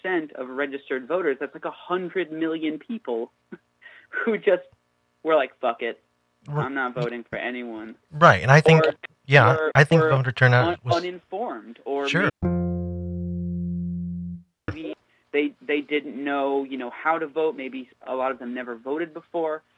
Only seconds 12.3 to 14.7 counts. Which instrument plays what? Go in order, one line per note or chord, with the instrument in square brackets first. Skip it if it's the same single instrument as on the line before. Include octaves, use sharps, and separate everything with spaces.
[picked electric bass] F2 F3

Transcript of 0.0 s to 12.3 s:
of registered voters. That's like a hundred million people who just were like, "Fuck it, I'm not voting for anyone." right, and I think Or- yeah, or- I think voter turnout un- was uninformed, or Sure.